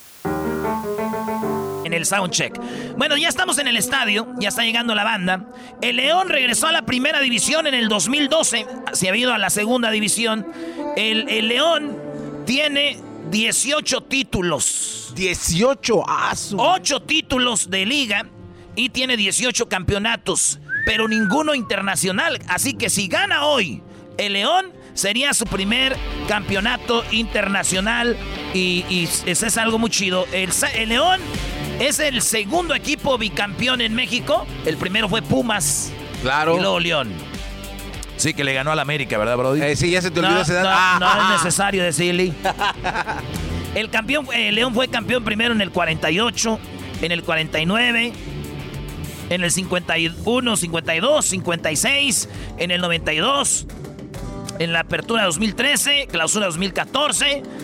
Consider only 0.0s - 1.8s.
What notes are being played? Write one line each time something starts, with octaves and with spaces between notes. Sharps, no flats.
D#2 D#3 G3
A#3
A3
G#3
A3
A3
A3
G2 D3 G3 A3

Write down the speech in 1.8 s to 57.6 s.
en el soundcheck. Bueno, ya estamos en el estadio, ya está llegando la banda. El León regresó a la primera división en el 2012, se ha ido a la segunda división. El, el León tiene 18 títulos. 18, ah, 8 títulos de liga y tiene 18 campeonatos, pero ninguno internacional. Así que si gana hoy el León, sería su primer campeonato internacional y, y eso es algo muy chido. El, el León es el segundo equipo bicampeón en México. El primero fue Pumas. Claro. Y luego León. Sí, que le ganó al América, ¿verdad, Brody? Eh, sí, ya se te olvidó no, ese dato. No, no es necesario decirle. El campeón, eh, León fue campeón primero en el 48, en el 49, en el 51, 52, 56, en el 92, en la apertura 2013, clausura 2014,